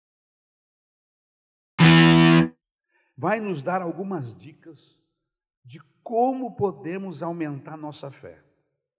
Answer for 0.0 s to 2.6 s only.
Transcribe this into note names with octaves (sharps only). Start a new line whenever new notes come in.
E2 E3